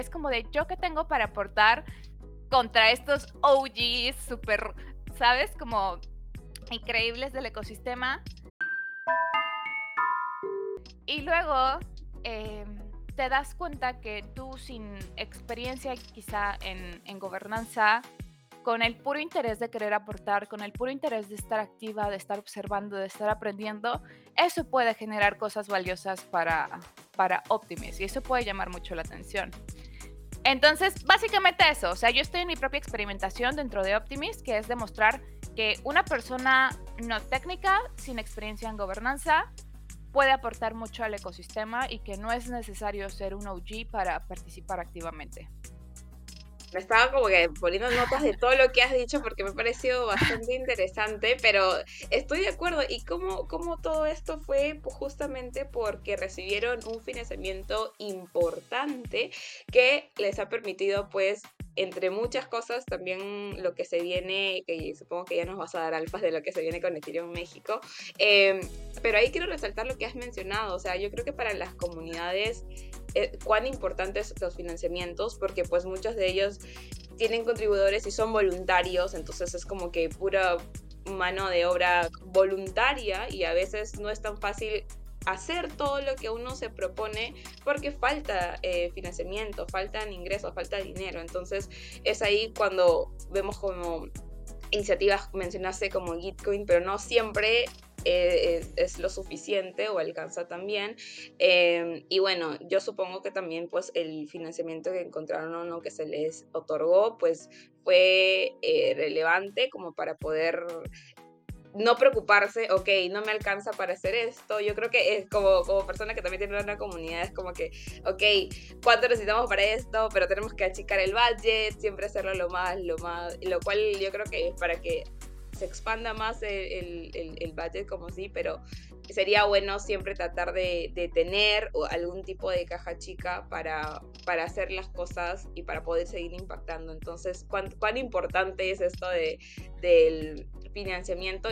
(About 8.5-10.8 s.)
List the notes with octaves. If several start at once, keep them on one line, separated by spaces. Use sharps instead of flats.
G6
E5 B5 G6 A6
A5 D#6 A6 C7 F7
C#7
B5 C6 D#6 F6 A6
G4 A4